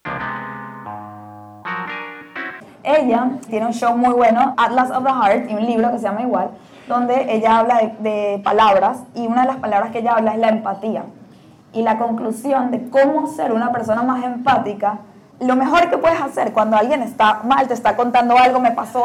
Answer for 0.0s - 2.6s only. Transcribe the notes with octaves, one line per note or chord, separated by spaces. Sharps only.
C#2 C3 F3 A#3 D4
C3 G#3 B3 C4
G#2
F3 F#3 F#4 A#4
D4 A#4 G#5
C4 C#4 E4 F#4